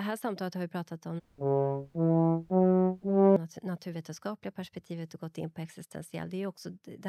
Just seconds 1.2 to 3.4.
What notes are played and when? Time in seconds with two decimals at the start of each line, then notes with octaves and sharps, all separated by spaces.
1.41 C#3
1.97 E3
2.51 F#3
3.05 G3